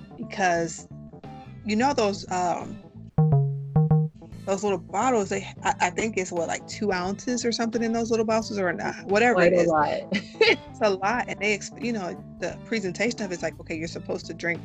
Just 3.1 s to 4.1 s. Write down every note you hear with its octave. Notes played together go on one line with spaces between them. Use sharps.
D#3
C#3
D#3
D#3